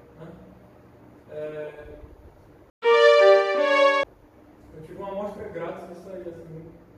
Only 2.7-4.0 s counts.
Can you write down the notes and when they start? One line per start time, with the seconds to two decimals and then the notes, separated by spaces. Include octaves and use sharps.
2.83 A#4 D5
3.20 G4
3.57 D4 C#5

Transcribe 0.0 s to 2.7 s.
Né? É,